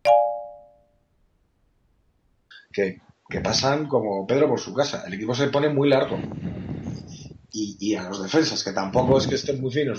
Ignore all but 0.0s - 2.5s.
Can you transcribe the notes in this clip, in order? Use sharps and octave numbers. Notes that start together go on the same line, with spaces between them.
D5 F5 G#5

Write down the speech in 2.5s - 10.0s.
que, que pasan como Pedro por su casa. El equipo se pone muy largo. Y, y a los defensas, que tampoco es que estén muy finos.